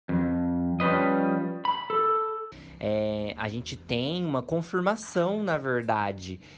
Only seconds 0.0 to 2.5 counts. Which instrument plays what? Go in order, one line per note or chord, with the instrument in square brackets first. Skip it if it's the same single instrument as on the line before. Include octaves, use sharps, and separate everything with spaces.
[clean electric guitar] F2
F3 G3 C#4 B4 D#5
B5
A4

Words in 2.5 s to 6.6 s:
É, a gente tem uma confirmação, na verdade,